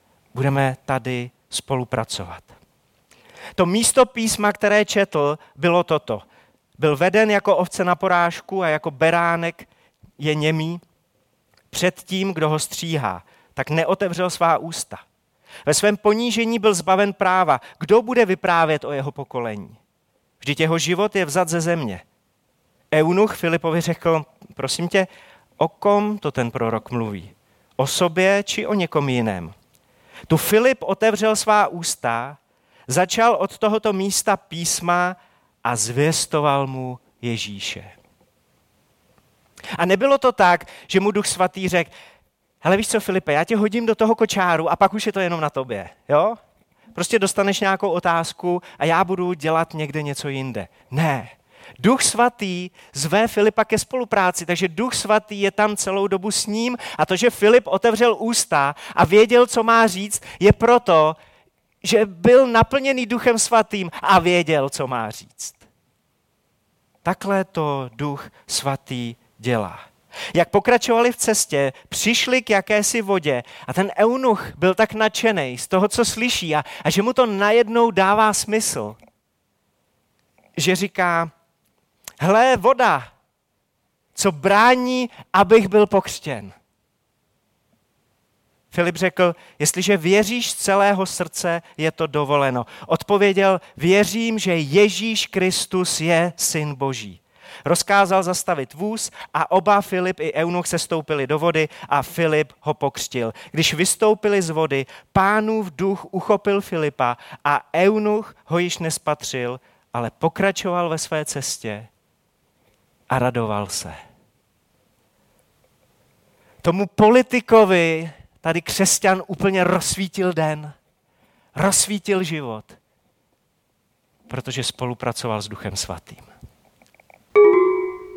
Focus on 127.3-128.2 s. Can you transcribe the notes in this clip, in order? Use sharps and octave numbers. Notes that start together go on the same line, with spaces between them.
G#4
F4
F#4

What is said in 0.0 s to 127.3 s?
budeme tady spolupracovat. To místo písma, které četl, bylo toto. Byl veden jako ovce na porážku a jako beránek je němý před tím, kdo ho stříhá, tak neotevřel svá ústa. Ve svém ponížení byl zbaven práva. Kdo bude vyprávět o jeho pokolení? Vždyť jeho život je vzat ze země. Eunuch Filipovi řekl, prosím tě, o kom to ten prorok mluví? O sobě či o někom jiném? Tu Filip otevřel svá ústa, začal od tohoto místa písma a zvěstoval mu Ježíše. A nebylo to tak, že mu duch svatý řekl, hele víš co Filipe, já tě hodím do toho kočáru a pak už je to jenom na tobě, jo? Prostě dostaneš nějakou otázku a já budu dělat někde něco jinde. Ne. Duch svatý zve Filipa ke spolupráci, takže duch svatý je tam celou dobu s ním a to, že Filip otevřel ústa a věděl, co má říct, je proto, že byl naplněný duchem svatým a věděl, co má říct. Takhle to duch svatý dělá. Jak pokračovali v cestě, přišli k jakési vodě a ten eunuch byl tak nadšený z toho, co slyší a, a že mu to najednou dává smysl. Že říká, hle, voda, co brání, abych byl pokřtěn. Filip řekl, jestliže věříš z celého srdce, je to dovoleno. Odpověděl, věřím, že Ježíš Kristus je syn Boží. Rozkázal zastavit vůz a oba Filip i Eunuch se stoupili do vody a Filip ho pokřtil. Když vystoupili z vody, pánův duch uchopil Filipa a Eunuch ho již nespatřil, ale pokračoval ve své cestě a radoval se. Tomu politikovi tady křesťan úplně rozsvítil den, rozsvítil život, protože spolupracoval s Duchem Svatým.